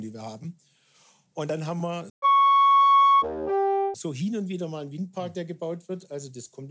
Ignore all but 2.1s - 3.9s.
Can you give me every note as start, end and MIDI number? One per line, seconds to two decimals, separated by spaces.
2.23 3.22 85
3.22 3.47 39
3.48 3.89 67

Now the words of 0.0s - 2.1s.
die wir haben. Und dann haben wir